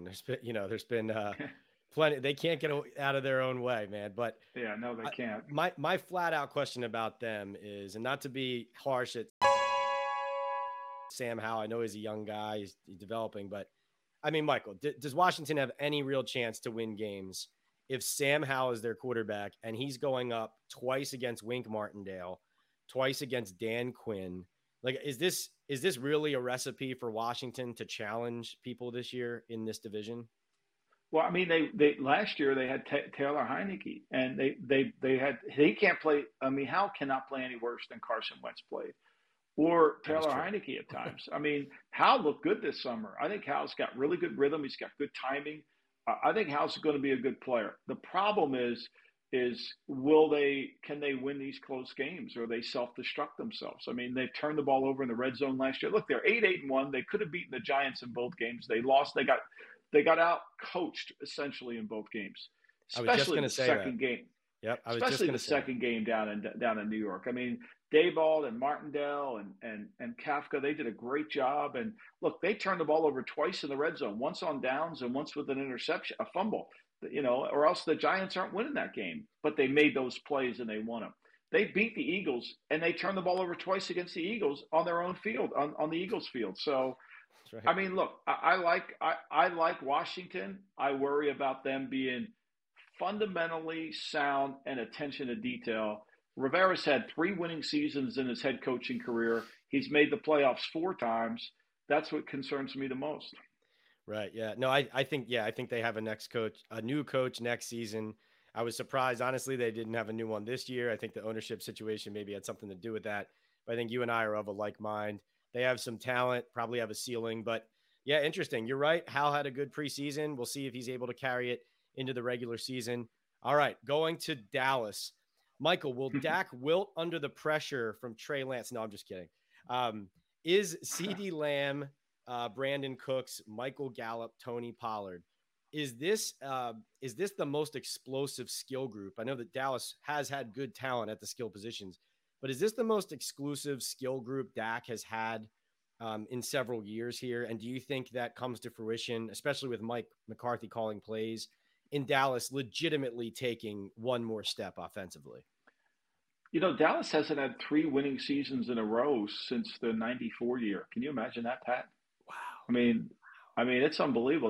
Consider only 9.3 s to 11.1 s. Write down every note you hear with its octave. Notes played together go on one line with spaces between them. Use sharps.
C#5 G#5 B5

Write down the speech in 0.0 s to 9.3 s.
There's been, you know, there's been uh, plenty. They can't get out of their own way, man. But yeah, no, they can't. I, my my flat out question about them is, and not to be harsh at